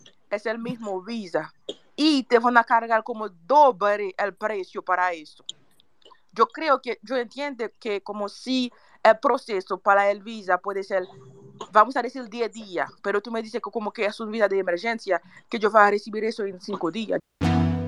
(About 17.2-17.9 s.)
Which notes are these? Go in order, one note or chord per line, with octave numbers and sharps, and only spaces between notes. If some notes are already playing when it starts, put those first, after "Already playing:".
F#2 E3 B3 E4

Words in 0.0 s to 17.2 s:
es el mismo visa y te van a cargar como doble el precio para eso. Yo creo que, yo entiendo que como si el proceso para el visa puede ser, vamos a decir 10 días, pero tú me dices que como que es un visa de emergencia, que yo voy a recibir eso en 5 días.